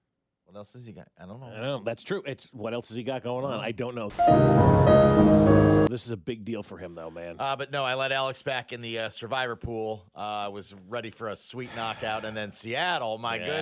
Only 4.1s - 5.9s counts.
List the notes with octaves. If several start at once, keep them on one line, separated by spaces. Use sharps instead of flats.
F5
C#2 C3 D#3 D#5
F1 D#2 C#3
C#2 C#3 D#5
G#1 G#2 D#3
G#1 G#2 D#3 C#5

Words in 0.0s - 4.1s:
What else has he got? I don't know. I know that's true. It's what else has he got going on? I don't know.